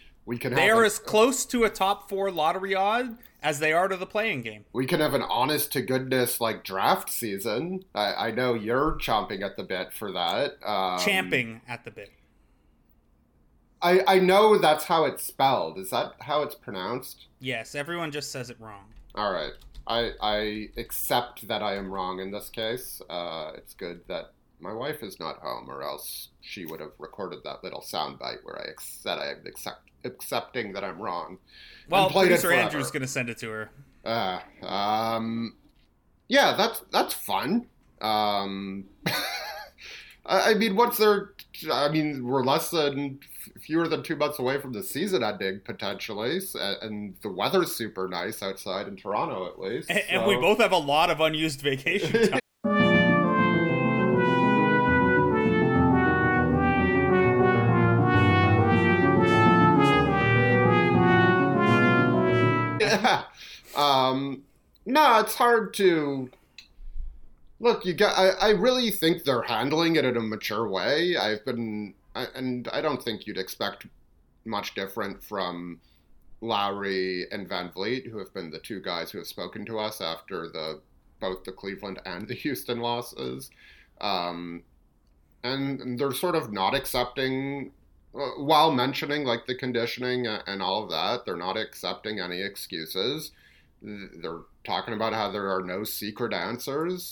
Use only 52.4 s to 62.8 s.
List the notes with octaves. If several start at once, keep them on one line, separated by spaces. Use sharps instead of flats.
G#3 D5
F3
F3
D3
A3 C5
F3
E3
C3
A3
F#3
F3 B4
C3
G#3
D#3
C3
F2
F#3
D3
A3 A4
F3
C3
F2
G3 F#4
D#3
B2
E2
D3 G4
F2
F#3
C#3
F#3 F#4
B2
G3 F#4
A#2
F3 F4
A#2
D3 F#4
G2
E3
A2
A#3 G4
F3
F#3
C#3
F3 A4
A2
F3
D3
C#3 G#4
D#2
G3 G4
A#2
B3
F#3
F3 G#4
C3
F3 F#4
A2
F#3
C#3
G#3 F4
B2
F#3
D3
F#3 E4
A#2
D3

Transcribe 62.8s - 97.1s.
yeah. Um, no, it's hard to look. You got. I, I really think they're handling it in a mature way. I've been, I, and I don't think you'd expect much different from Lowry and VanVleet, who have been the two guys who have spoken to us after the both the Cleveland and the Houston losses. Um, and, they're sort of not accepting uh, while mentioning like the conditioning and all of that, they're not accepting any excuses. They're talking about how there are no secret answers.